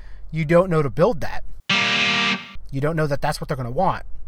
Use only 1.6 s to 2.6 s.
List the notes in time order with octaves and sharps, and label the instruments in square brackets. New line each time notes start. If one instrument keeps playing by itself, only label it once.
[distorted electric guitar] G3 A#3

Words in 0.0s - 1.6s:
you don't know to build that.